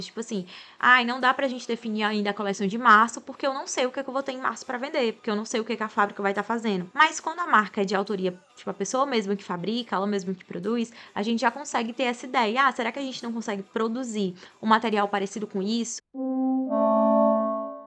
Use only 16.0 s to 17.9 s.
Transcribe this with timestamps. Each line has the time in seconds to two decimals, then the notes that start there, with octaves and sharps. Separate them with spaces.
16.15 C4
16.67 A3 C#4 D5